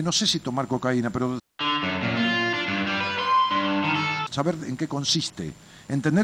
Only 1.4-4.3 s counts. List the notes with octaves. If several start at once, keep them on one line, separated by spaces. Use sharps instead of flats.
D3
F#2
A#2
F4
D4
G2
G3
B4
C6
G2
D#3
A4